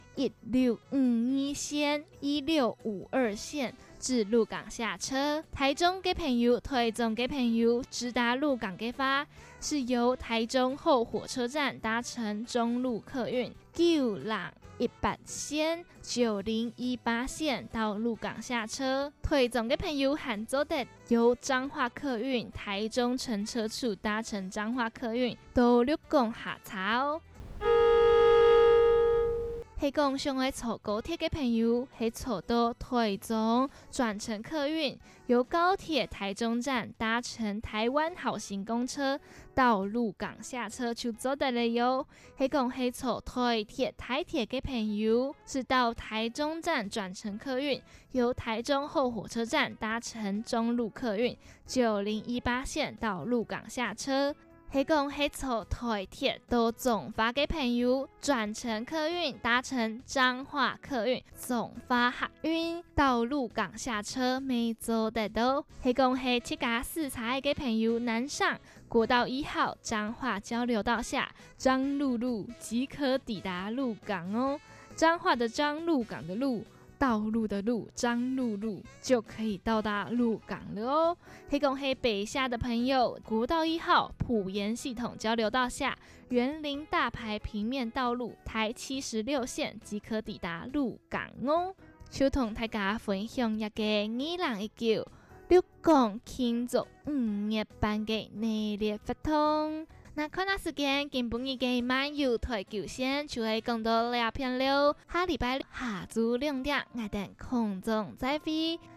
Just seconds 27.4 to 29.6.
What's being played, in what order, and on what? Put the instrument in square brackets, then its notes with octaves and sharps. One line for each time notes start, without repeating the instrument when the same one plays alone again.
[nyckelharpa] G#4 A#4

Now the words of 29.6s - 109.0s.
黑讲上来坐高铁嘅朋友，系坐到台中转乘客运，由高铁台中站搭乘台湾好行公车到鹿港下车就做得了哟。黑讲黑坐台铁台铁嘅朋友，是到台中站转乘客运，由台中后火车站搭乘中路客运九零一八线到鹿港下车。系讲系坐台铁到彰化嘅朋友，转乘客运搭乘彰化客运彰化客运到鹿港下车，没做得到。系讲系七家四彩嘅朋友，南上国道一号彰化交流道下彰鹿路即可抵达鹿港哦。彰化的彰，鹿港的鹿。道路的路，张路路就可以到达鹿港了哦。黑拱黑北下的朋友，国道一号埔盐系统交流道下园林大排平面道路台七十六线即可抵达鹿港哦。就同大家分享一个二零一九鹿港庆祝五月半嘅热烈活动。那看那时间，今晡日嘅漫游台九线就会更多聊片了。下礼拜六下昼两点，我等空中再会。